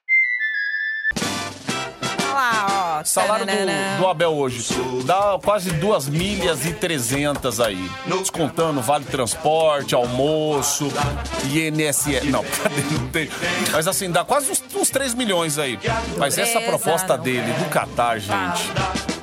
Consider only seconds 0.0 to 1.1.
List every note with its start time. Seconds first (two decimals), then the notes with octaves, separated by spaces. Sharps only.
0.08 C7
0.23 B6
0.39 A6
0.54 G#6
0.69 A6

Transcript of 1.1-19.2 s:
lá, ó. Salário do, do Abel hoje dá quase duas milhas e trezentas aí. Descontando vale transporte, almoço, INSS. Não, cadê? Não tem. Mas assim, dá quase uns, uns 3 milhões aí. Mas essa proposta dele, do Qatar, gente.